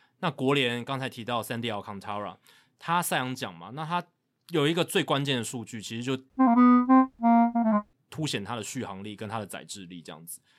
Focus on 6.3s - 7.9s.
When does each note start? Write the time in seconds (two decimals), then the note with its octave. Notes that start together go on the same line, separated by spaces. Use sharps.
6.39 C4
6.47 A#3
6.56 B3
6.88 C4
7.21 A#3
7.55 A#3
7.64 A3
7.72 G#3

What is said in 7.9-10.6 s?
凸显他的续航力跟他的载质力这样子。